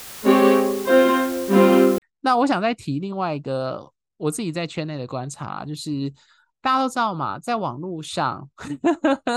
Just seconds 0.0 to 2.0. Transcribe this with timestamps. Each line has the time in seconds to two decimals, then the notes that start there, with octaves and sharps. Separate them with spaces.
0.24 G#3 C4 G4 C#5
0.88 C4 F4 C5
1.51 G3 C4 F4